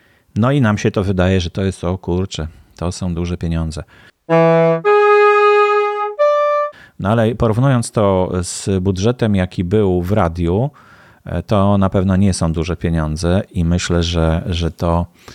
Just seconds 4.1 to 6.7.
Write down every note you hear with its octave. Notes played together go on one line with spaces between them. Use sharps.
E3
G#4
D5